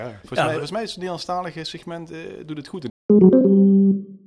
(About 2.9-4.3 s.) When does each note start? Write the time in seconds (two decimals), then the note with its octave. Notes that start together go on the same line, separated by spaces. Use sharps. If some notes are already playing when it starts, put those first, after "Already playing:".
3.10 G#3
3.21 F#3
3.33 C4
3.44 G3